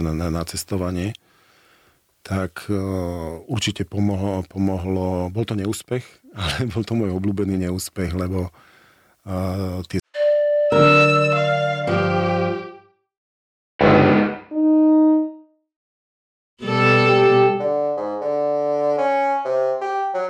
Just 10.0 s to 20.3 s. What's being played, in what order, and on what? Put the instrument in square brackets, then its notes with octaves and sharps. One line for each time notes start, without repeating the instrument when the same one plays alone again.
[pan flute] D5
[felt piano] D3 F#3 [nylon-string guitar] A#4 [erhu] E6
[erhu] F5
[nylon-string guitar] G2 F3 [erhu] G4
[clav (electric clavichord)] G1 C#2 [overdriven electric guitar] G#2 B3
[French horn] D#4
[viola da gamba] B2 G3 A4
[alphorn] G4
[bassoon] D3
G#2
D3
C#4
C3
G4
F#3